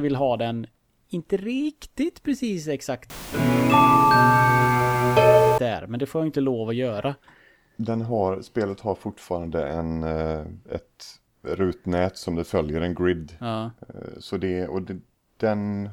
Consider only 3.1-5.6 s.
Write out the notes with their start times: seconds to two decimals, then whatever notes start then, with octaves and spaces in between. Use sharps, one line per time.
3.34 B2 D3 E3 C#4
3.70 C#3 A5 D6 E7
4.11 B2 G6
5.17 A4 C#5 D#5 A5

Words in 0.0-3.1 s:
vill ha den inte riktigt precis exakt